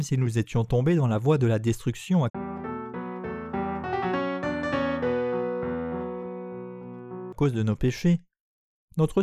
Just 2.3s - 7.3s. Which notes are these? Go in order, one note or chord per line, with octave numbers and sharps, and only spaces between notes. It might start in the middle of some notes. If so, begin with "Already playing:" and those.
E2 G3 G4
G4
B2 A3 A4
F#3 B3 B4
E2 A3 A4
E2 G3 G4
B2 F#4
G4
F#3 F#4
F#3 C#4 C#5
E2 D4 D5
D5
E2 C#4 C#5
B2 B3 B4
F#3
E2
F#3
F#3
B2
B2
F#3